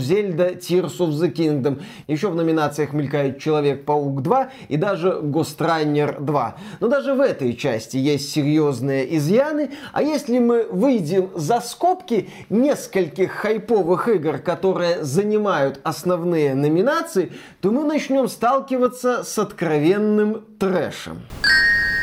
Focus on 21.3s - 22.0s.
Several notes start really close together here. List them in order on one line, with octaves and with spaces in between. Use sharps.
G#6 G6 A#6